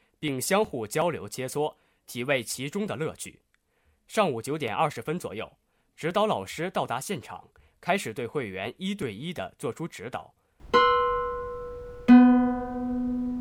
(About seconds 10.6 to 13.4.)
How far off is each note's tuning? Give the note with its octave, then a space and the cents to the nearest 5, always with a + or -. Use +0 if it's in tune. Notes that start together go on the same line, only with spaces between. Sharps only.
B4 -20 C6 +0 E6 +0
B3 +5 C5 -45